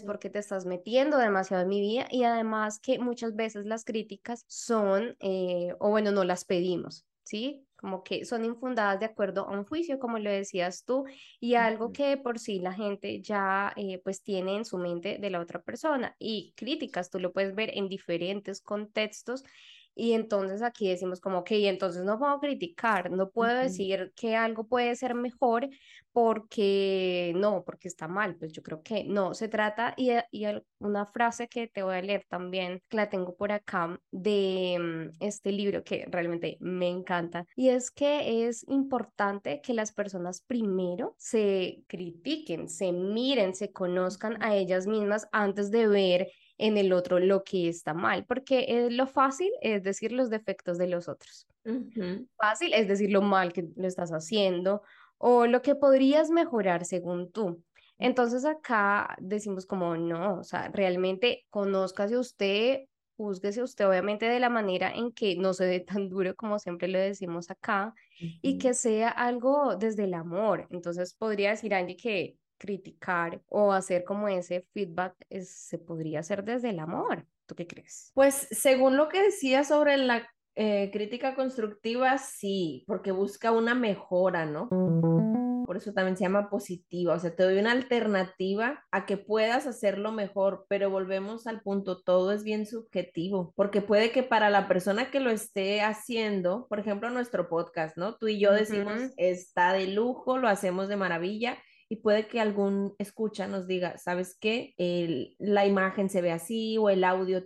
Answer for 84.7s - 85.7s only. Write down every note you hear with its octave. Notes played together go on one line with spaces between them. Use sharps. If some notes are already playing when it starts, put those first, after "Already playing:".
F#3
E3
E3
A3
B3